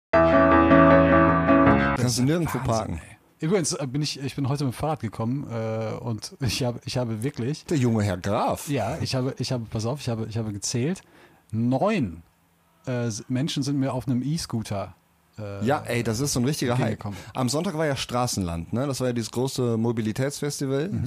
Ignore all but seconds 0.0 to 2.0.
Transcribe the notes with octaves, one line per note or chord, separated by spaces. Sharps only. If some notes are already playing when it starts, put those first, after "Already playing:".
E2 E5
E3 C#4
E2
E3 C#4
E2 C#5
E3 C#4
E2
E3 C#4
C#2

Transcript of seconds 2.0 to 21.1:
du kannst du nirgendwo Wahnsinn, parken. ey. Übrigens äh, bin ich, ich bin heute mit dem Fahrrad gekommen äh, und ich habe, ich habe wirklich, Der junge Herr Graf. ja, ich habe, ich habe, pass auf, ich habe, ich habe gezählt, neun äh, Menschen sind mir auf einem E-Scooter äh, Ja, ey, das ist so ein richtiger Hype. Am Sonntag war ja Straßenland, ne? Das war ja dieses große Mobilitätsfestival, Mhm.